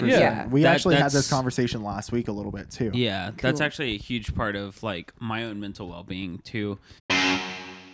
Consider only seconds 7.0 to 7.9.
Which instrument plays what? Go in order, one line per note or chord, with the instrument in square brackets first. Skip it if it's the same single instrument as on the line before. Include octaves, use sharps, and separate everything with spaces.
[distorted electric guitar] F#2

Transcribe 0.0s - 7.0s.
percent We That- actually had this conversation last week a little bit too. Yeah, that's actually a huge part of like my own mental well being too.